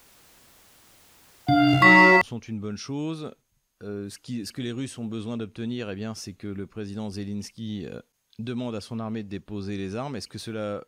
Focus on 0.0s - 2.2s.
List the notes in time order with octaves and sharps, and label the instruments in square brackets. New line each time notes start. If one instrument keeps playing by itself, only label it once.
[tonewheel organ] C3 D4 [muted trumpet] F5
[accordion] F#3 [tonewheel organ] D#4 [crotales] C#6 B6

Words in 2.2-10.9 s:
sont une bonne chose. Euh, ce, que les Russes ont besoin d'obtenir, eh bien, c'est que le président Zelensky euh, demande à son armée de déposer les armes. Est-ce que cela